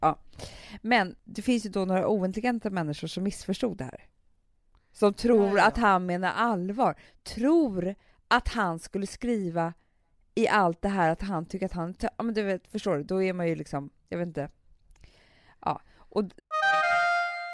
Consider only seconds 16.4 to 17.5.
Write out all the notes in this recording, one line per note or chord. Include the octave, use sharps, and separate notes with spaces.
D#5
G5
D#5
F5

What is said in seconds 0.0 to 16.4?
Ja. Men det finns ju då några ointelligenta människor som missförstod det här som tror att han menar allvar, tror att han skulle skriva i allt det här att han tycker att han, ja men du vet, förstår du, då är man ju liksom, jag vet inte, ja, och